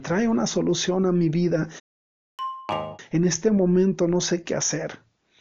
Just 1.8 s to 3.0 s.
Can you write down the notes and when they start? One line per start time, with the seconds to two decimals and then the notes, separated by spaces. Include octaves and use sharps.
2.39 C6
2.69 D#2 G#2 G#5 D6 F7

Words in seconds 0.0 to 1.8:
Trae una solución a mi vida.